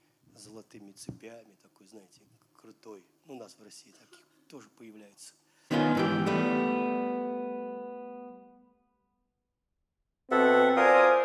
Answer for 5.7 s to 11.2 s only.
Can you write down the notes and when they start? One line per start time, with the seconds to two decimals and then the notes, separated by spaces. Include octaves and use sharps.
5.71 D#3 B3 C#4 E4 F4
5.95 G#2 E3 G4
6.26 G3 A3 B3
10.31 B2 C4 A4 E5 F#5
10.77 F4 A#4 C5 D5 G#5 D#6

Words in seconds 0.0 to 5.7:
золотыми цепями, такой, знаете, крутой. Ну, у нас в России таких тоже появляются.